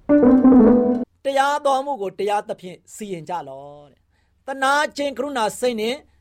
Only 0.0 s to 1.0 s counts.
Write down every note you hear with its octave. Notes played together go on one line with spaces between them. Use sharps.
D4
B3
C4
C4
B3
A3
B3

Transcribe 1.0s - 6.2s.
တရားတော်မှုကိုတရားသဖြင့်စီရင်ကြလောတဲ့။တနာခြင်းကရုဏာစိတ်နဲ့